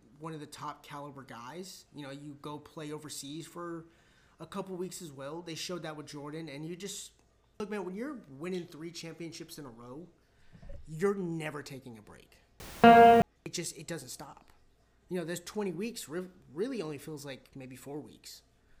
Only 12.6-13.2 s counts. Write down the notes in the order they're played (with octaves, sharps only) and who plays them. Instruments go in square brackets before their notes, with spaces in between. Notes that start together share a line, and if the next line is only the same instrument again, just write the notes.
[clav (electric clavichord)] A#3